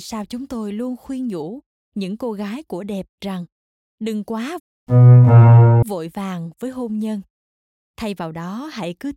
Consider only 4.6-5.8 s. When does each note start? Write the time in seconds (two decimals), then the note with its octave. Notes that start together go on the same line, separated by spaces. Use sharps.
4.90 B2
5.26 A#2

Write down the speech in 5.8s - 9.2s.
vội vàng với hôn nhân. Thay vào đó, hãy cứ